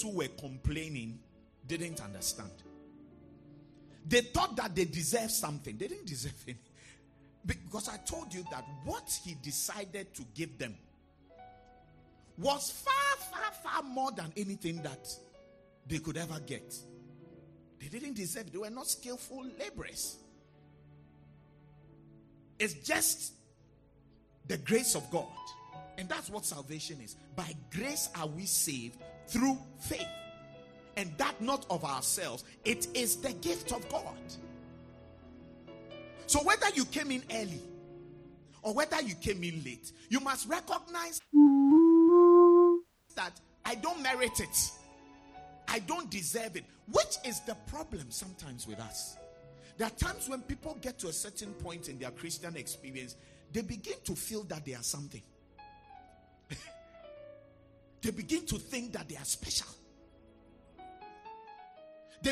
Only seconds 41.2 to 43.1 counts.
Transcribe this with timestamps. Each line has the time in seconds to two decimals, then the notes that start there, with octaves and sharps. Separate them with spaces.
41.34 D4
41.47 C#4
41.71 D#4
41.77 E4
42.09 F4